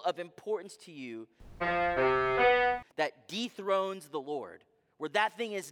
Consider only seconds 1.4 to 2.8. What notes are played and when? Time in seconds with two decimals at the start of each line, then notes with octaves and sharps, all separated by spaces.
1.60 F3
1.97 C3
2.38 B3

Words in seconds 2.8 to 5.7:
that dethrones the Lord where that thing is